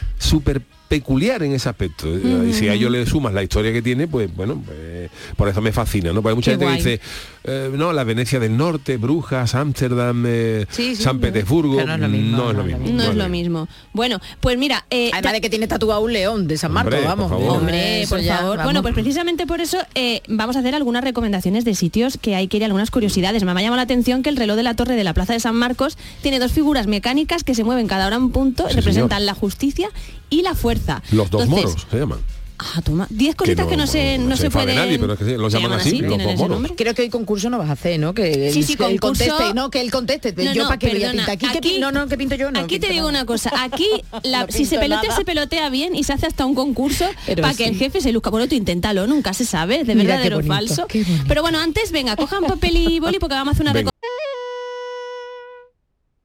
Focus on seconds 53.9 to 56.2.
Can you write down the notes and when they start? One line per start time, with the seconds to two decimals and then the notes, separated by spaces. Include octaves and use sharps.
54.03 A#4
54.08 B4
54.19 D#5
54.25 C#5
54.34 B4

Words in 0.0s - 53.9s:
súper peculiar en ese aspecto. Eh, Y si a ello le sumas la historia que tiene, pues bueno, pues, por eso me fascina, ¿no? Porque hay mucha Qué gente guay. que dice, eh, no, la Venecia del Norte, Brujas, Ámsterdam, eh, Sí, sí, San. Petersburgo, no es lo mismo, no es lo mismo. No es lo mismo. Bueno, pues mira, eh, Además de que tiene tatuado un león de San Marcos, Hombre, por vamos. favor. Hombre, por ya, favor. vamos. Bueno, pues precisamente por eso eh, vamos a hacer algunas recomendaciones de sitios que hay que ir, algunas curiosidades. Me ha llamado la atención que el reloj de la torre de la Plaza de San Marcos tiene dos figuras mecánicas que se mueven cada hora en punto, Sí, representan señor. la justicia y la fuerza. Los dos Entonces, moros se llaman. Ah, toma. Diez cositas que no, se, no, se, enfade pueden... nadie, pero es que sí, los se llaman así, los tienen dos ese moros. nombre. Creo que hoy concurso no vas a hacer, ¿no? Que Sí, el, sí, que él concurso- conteste, no, que él conteste. No, yo no, para a perdona. Aquí, ¿qué aquí- pi- no, no, que pinto yo, no. Aquí te digo nada. una cosa, aquí la- No si se pelotea, nada. se pelotea bien y se hace hasta un concurso para que el jefe se luzca. Bueno, tú inténtalo, nunca se sabe, de Mira verdadero o falso. Pero bueno, antes, venga, cojan papel y boli porque vamos a hacer una Venga.